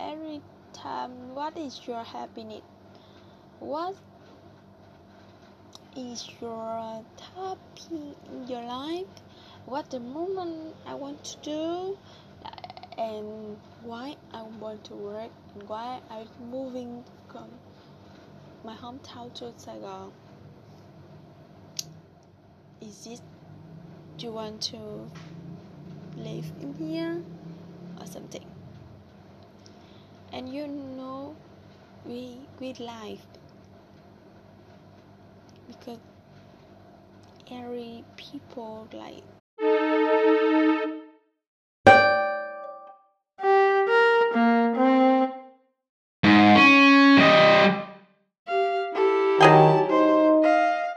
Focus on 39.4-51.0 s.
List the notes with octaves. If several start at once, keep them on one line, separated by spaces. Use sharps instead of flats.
D#4 A4
D5 G5
G4
A#4
A#3
C4
G#2
C#4
G3 D#5
G4 F5
E4 G4 A4
D#3 F#3 G#4 G5 A5
D#4 C5
D#5 F5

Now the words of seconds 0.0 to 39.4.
every time what is your happiness? What is your topic in your life? What the moment i want to do and why i want to work and why i'm moving from my hometown to saigon. Is it you want to live in here or something. And you know we we life because every people like